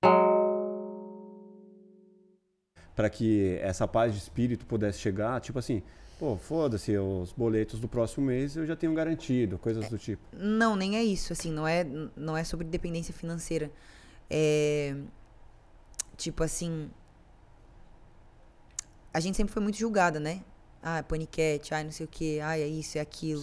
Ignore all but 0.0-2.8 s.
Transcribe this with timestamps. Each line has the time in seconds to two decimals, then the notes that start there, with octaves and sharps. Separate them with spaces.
0.03 F#3 G#3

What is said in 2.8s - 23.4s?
para que essa paz de espírito pudesse chegar? Tipo assim, pô, foda-se, os boletos do próximo mês eu já tenho garantido, coisas do tipo. Não, nem é isso, assim, não é, não é sobre dependência financeira. É. Tipo assim. A gente sempre foi muito julgada, né? Ah, paniquete, ai, não sei o que, ai, é isso, é aquilo.